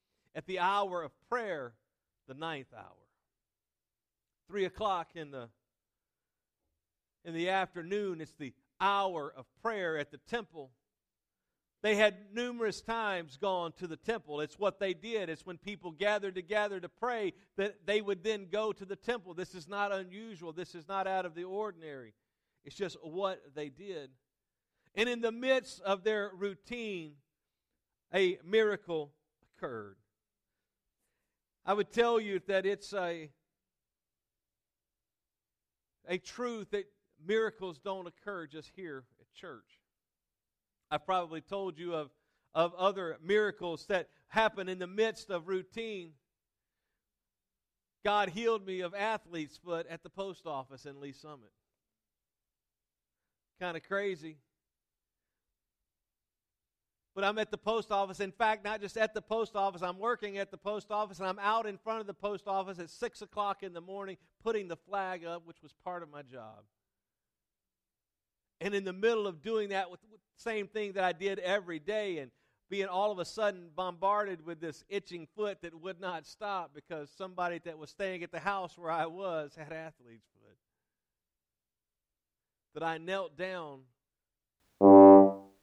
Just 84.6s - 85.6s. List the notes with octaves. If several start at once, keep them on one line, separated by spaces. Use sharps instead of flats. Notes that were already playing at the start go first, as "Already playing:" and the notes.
G2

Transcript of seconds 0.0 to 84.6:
at the hour of prayer, the ninth hour. Three o'clock in the, in the afternoon, it's the hour of prayer at the temple. They had numerous times gone to the temple. It's what they did. It's when people gathered together to pray that they would then go to the temple. This is not unusual. This is not out of the ordinary. It's just what they did. And in the midst of their routine, a miracle occurred. I would tell you that it's a, a truth that miracles don't occur just here at church. I've probably told you of, of other miracles that happen in the midst of routine. God healed me of athlete's foot at the post office in Lee's Summit. Kind of crazy. But I'm at the post office. In fact, not just at the post office, I'm working at the post office, and I'm out in front of the post office at 6 o'clock in the morning putting the flag up, which was part of my job. And in the middle of doing that with the same thing that I did every day and being all of a sudden bombarded with this itching foot that would not stop because somebody that was staying at the house where I was had athlete's foot. That I knelt down